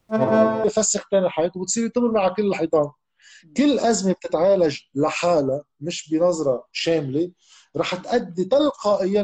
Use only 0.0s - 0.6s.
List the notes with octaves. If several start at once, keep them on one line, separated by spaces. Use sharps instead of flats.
A3
C3
A2
A3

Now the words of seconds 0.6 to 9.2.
بفسخ ثاني حيط وبتصيري تمر مع كل الحيطان. كل أزمة بتتعالج لحالها مش بنظرة شاملة. رح تؤدي تلقائيا